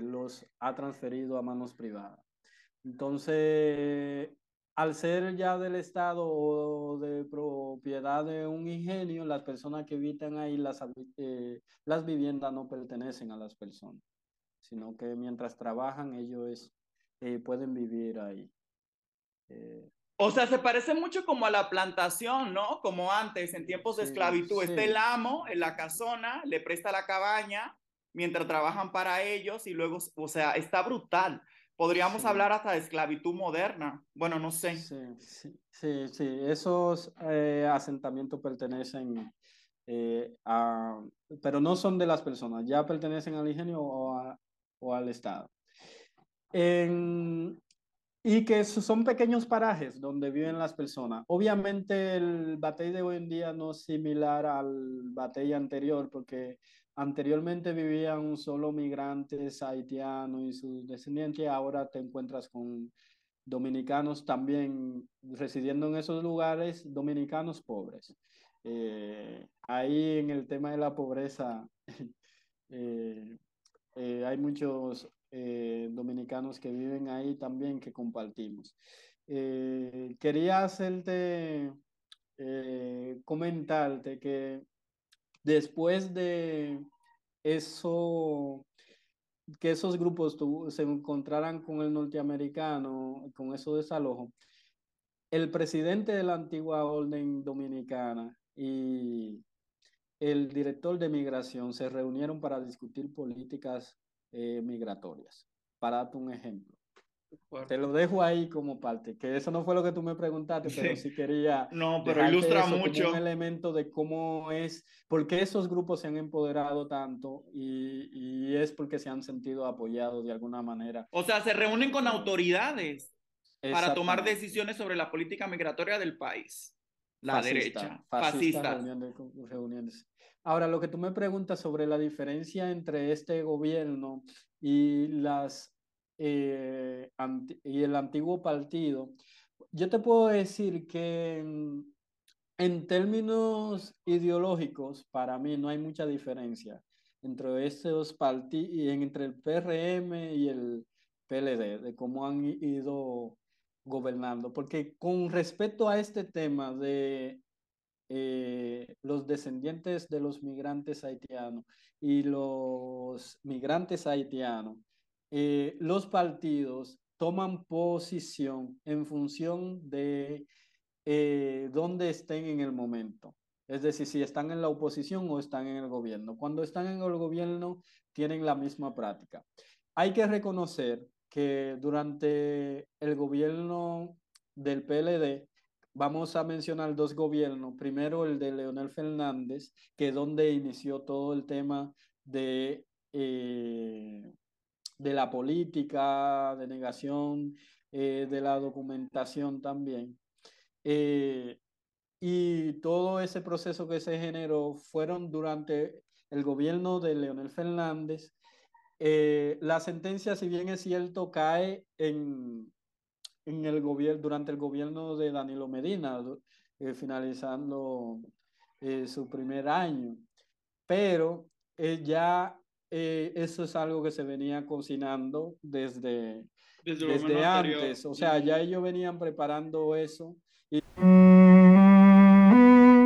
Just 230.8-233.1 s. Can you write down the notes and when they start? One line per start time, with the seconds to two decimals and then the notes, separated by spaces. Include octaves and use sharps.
231.00 F#3
231.76 G3
232.51 B3